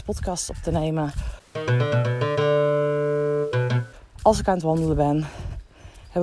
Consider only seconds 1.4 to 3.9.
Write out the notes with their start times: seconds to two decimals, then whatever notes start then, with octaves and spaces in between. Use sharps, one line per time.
1.55 D#3
1.68 B2
1.80 D3
1.92 B2
2.05 B2
2.21 D3
2.37 D3
3.53 B2
3.70 B2